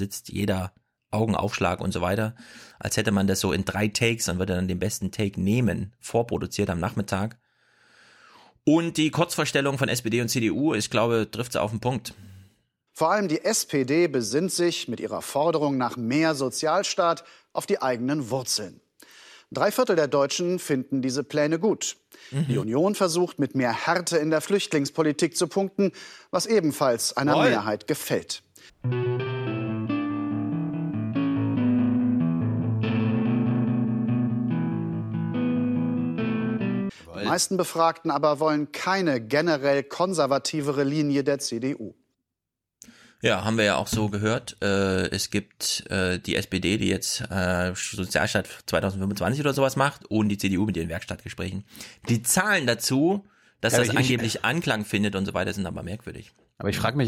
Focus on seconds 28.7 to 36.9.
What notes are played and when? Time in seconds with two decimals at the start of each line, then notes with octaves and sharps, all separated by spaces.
28.84 B2
28.92 F#4
29.06 B2
29.20 G4
29.26 B2
29.47 A2 E4
29.68 A2
29.89 A2 D4
30.10 A2
30.31 A2
30.52 E3
30.73 E3
30.94 A2
31.15 E3 C#4
31.36 A2
31.57 A2 B3
31.79 A2
32.00 A2
32.20 E3
32.41 A2
32.62 A2
32.83 B2 A3
33.03 B2
33.25 B2
33.46 B2
33.67 B2
33.88 B2
34.08 B2
34.30 B2
34.51 E3
34.72 A2
34.93 A2
35.14 E3
35.34 A2 B3
35.56 A2
35.76 E3
35.97 E3
36.18 B2 A3
36.39 B2
36.60 B2 G3